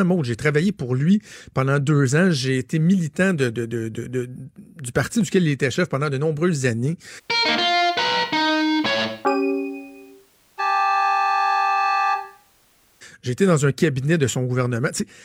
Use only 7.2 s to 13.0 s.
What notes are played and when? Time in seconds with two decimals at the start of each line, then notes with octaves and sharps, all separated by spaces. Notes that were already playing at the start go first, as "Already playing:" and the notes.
7.30 A#4
7.46 A#3 D#4
7.58 F4
7.97 B4 A#5
8.33 D#4
8.85 A2 C#5
9.25 C#4 G4 D#7
10.59 G4 G#5 A5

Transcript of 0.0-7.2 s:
Moi, j'ai travaillé pour lui pendant deux ans. J'ai été militant de, de- de- de- du parti duquel il était chef pendant de nombreuses années.